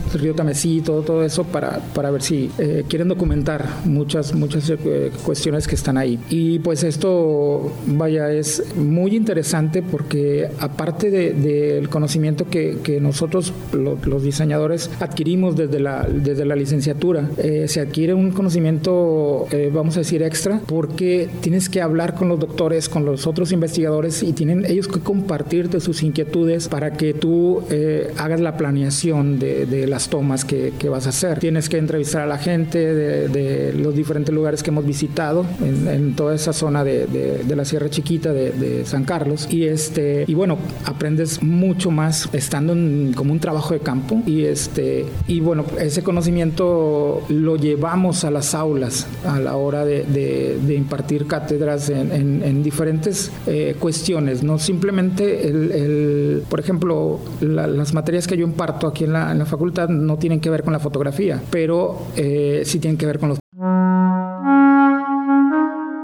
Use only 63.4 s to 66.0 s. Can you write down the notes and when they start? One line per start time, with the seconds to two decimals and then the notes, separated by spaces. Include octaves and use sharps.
63.55 F#3
64.41 C#4
65.27 C#4
65.49 D#4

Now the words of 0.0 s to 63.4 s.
El río Tamesí, todo, todo eso para, para ver si quieren documentar muchas, muchas cuestiones que están ahí. Y pues esto, vaya, es muy interesante porque aparte del de, conocimiento que, que nosotros, los diseñadores, adquirimos desde la, desde la licenciatura, eh, se adquiere un conocimiento, eh, vamos a decir, extra, porque tienes que hablar con los doctores, con los otros investigadores y tienen ellos que compartirte sus inquietudes para que tú eh, hagas la planeación de, de las tomas que, que, vas a hacer. Tienes que entrevistar a la gente de, de los diferentes lugares que hemos visitado en, en toda esa zona de, de la Sierra Chiquita de, San Carlos. Y, este, y bueno, aprendes mucho más estando en, como un trabajo de campo. Y, este, y bueno, ese conocimiento lo llevamos a las aulas a la hora de, impartir cátedras en, en, diferentes eh, cuestiones. No simplemente, el, el por ejemplo, las materias que yo imparto aquí en la, facultad no tienen que ver con la fotografía, pero eh, sí tienen que ver con los